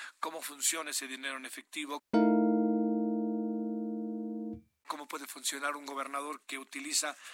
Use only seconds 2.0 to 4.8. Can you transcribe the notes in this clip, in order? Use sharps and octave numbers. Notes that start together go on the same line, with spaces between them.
A3 D#4 E4 A#4 F5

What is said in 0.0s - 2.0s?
¿Cómo funciona ese dinero en efectivo?